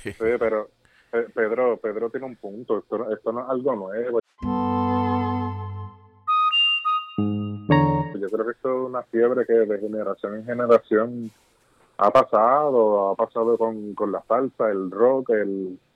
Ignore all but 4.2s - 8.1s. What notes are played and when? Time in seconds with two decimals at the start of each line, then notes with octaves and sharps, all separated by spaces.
4.42 G2 B3 A4 C6
6.28 D#6
6.52 F7
6.85 D#6
7.18 G#2
7.69 E2 D3 C#5 A#5